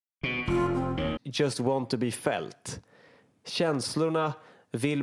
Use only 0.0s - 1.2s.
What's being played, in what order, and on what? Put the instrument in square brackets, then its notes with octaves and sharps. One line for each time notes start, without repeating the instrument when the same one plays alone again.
[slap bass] B2
[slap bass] F1 [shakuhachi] F4
[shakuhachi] C4
[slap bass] D#2 D#3 [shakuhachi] C#5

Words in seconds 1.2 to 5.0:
just want to be felt. Känslorna vill